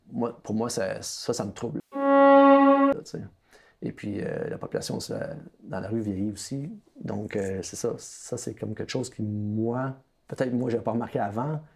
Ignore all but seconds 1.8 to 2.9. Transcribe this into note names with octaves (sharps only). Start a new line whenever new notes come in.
C#4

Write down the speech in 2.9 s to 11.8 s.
Là. Et puis, euh, la population dans la rue vieillit aussi. Donc, euh, c'est ça. Ça, c'est comme quelque chose qui, moi, peut-être moi, je n'avais pas remarqué avant,